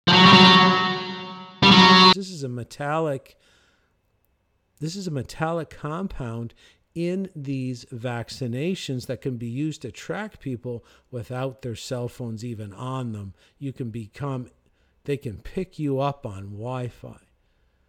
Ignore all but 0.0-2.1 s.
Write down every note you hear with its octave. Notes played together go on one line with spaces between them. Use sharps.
F3
F#3
G3
F#3
G3
F#3